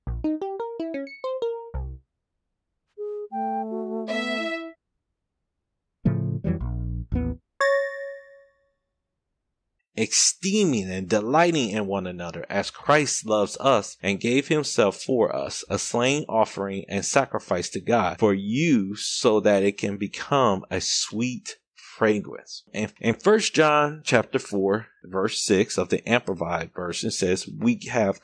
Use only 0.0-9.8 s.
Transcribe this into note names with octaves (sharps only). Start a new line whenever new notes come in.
A#1
D#4
G4
A#4
E4
C#4
C#7
C5
A#4
C2
G#4
A3 G5
F#4
B3 E5
E4
A2 C#3 F3 A3
F2 E3 F#3 G3
A#1
A1 D#2 B3
C#5 A6 A#6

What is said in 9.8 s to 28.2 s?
esteeming and delighting in one another as Christ loves us and gave himself for us, a slain offering and sacrifice to God for you so that it can become a sweet fragrance. And in First John chapter 4, verse 6 of the Amplified version says, We have